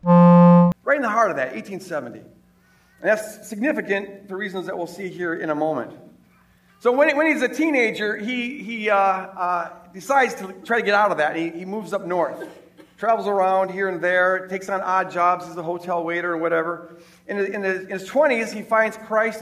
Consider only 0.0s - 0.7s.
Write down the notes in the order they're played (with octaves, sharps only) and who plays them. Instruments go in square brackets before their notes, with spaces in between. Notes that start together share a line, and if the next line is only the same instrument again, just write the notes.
[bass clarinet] F3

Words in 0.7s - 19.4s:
Right in the heart of that, 1870. And that's significant for reasons that we'll see here in a moment. So when, when he's a teenager, he, he uh, uh, decides to try to get out of that. He, he moves up north, travels around here and there, takes on odd jobs as a hotel waiter and whatever. In, in, in his 20s, he finds Christ